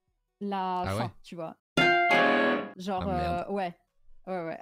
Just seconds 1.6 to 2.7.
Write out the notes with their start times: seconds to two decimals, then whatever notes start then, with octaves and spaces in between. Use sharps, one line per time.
1.77 F4 F5 G5
2.11 B2 G#3 C4 G4 G#4 C#5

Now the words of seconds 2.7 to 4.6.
Genre, ah, euh, ouais. Ouais, ouais.